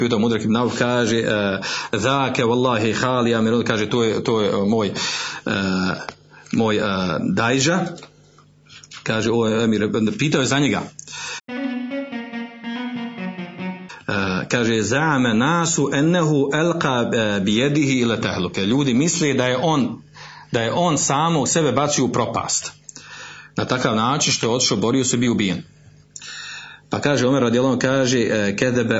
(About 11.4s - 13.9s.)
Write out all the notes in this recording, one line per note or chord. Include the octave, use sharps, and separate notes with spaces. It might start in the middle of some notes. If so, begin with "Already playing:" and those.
B3
C#4
B3
C#4
A#3
A#3
A#3
B3
A#3
F#3
F3
F#3